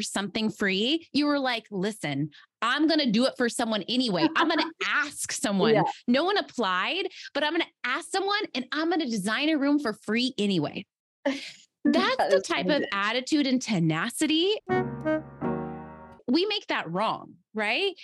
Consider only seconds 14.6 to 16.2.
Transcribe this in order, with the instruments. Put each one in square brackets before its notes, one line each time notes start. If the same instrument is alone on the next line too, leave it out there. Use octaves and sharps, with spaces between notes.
[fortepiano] C#2 B2 A#3 [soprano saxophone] F#4
[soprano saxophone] D#4
[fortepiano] D#2 D#3 F#3 A#3